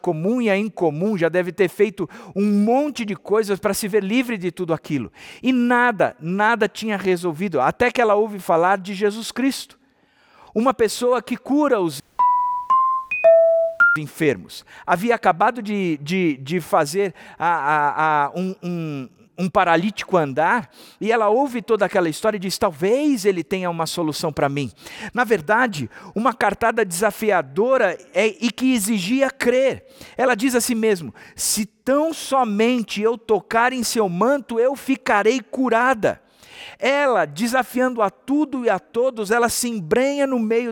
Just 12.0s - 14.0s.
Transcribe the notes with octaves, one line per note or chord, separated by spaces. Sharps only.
B5
C6
D#7
E5
F6